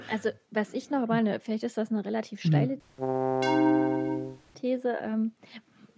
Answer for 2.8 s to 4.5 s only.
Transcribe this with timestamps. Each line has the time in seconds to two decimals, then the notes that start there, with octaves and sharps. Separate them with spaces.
3.00 C3
3.42 D#4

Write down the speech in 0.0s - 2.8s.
Also, was ich noch meine, vielleicht ist das eine relativ steile mhm.